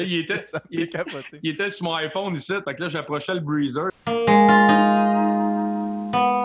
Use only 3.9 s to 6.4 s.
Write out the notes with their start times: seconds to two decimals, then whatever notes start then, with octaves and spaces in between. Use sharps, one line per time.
4.07 A#3
4.27 G#3
4.48 F4
4.69 D#4
6.13 B3